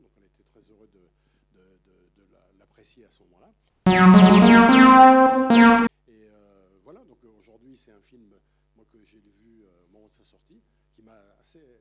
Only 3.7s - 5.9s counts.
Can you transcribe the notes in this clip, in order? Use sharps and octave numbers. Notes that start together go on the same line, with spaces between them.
F#3
G#3
F#3
G#3
A#3
C4
A#3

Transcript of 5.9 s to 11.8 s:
Et euh, voilà, donc aujourd'hui, c'est un film, moi, que j'ai vu euh, au moment de sa sortie, qui m'a assez,